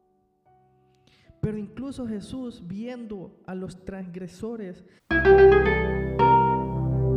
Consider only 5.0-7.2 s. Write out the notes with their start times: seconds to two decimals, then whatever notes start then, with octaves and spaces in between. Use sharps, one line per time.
5.11 C2 E4
5.25 G4
5.29 E3
5.38 G4
5.47 C2 G#4
5.65 G3 A4
5.83 E3
6.02 C2
6.19 C3 A#4
6.38 G3
6.56 E3
6.74 C3
6.92 G3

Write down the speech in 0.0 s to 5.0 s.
pero incluso Jesús, viendo a los transgresores,